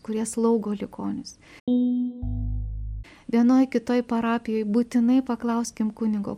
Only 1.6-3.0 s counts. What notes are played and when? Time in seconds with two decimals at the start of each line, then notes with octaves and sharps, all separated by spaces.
1.68 B3
2.22 G#1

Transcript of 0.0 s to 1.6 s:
kurie slaugo likonius.